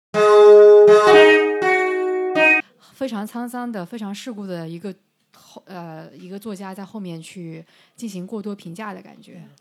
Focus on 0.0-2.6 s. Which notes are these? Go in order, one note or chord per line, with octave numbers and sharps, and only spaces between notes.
G#3
G#3
F#4
D#4
F#4
D#4